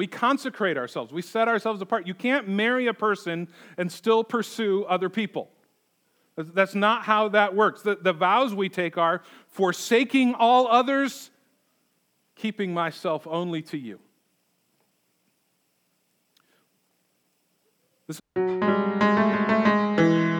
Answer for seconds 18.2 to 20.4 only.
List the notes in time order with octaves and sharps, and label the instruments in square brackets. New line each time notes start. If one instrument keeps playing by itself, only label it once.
[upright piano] F#3
G#3
G3
G#3
A3
G#3
A3
G#3
E3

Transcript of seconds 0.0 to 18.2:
We consecrate ourselves, we set ourselves apart. You can't marry a person and still pursue other people. That's not how that works. The, the vows we take are forsaking all others, keeping myself only to you. This